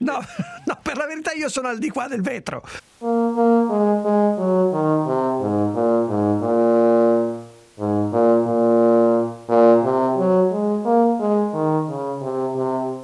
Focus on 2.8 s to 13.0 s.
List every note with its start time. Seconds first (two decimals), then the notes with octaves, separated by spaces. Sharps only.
3.03 A#3
3.36 A#3
3.70 G#3
4.05 G#3
4.38 F#3
4.73 D#3
5.06 C3
5.40 G#2
5.75 A#2
6.08 G#2
6.42 A#2
7.79 G#2
8.13 A#2
8.47 A#2
9.49 A#2
9.84 C3
10.17 F#3
10.51 G#3
10.85 A#3
11.20 G#3
11.54 D#3
11.88 C#3
12.21 C3
12.56 C3